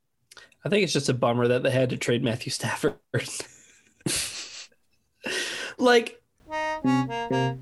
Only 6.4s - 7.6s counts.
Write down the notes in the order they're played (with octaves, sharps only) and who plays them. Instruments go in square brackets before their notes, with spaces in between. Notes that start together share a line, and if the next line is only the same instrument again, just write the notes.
[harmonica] D#4
[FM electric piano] C3 [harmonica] C#4
[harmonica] A#3
[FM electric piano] C3 [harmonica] A#3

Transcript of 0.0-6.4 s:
I think it's just a bummer that they had to trade Matthew Stafford. like